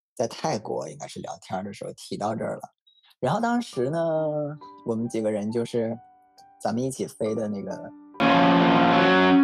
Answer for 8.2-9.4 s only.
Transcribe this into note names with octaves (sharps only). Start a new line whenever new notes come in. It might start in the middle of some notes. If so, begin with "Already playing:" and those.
Already playing: A#2 C#4
F3
A#2
F#3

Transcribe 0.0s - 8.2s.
在泰国应该是聊天的时候提到这儿了，然后当时呢，我们几个人就是咱们一起飞的那个